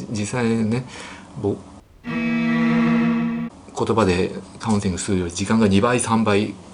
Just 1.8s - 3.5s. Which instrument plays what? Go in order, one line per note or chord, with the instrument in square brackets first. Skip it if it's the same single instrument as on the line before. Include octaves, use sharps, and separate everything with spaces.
[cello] E3 A#3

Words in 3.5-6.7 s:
葉で カウンセリングするより時間が2倍3倍